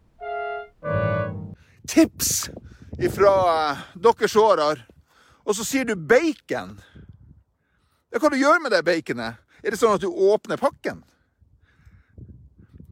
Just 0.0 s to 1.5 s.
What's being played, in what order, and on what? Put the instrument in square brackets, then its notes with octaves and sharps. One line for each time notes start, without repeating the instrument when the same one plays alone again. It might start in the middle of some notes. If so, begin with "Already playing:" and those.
[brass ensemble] G#4 E5 F5
[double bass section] A1 G2 D#3 [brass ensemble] A3 B4 C#5 [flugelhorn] D5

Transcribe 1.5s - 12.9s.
Tips ifra uh, deres årer. Og så sier du bacon. Ja, hva du gjør med det baconet? Er det sånn at du åpner pakken?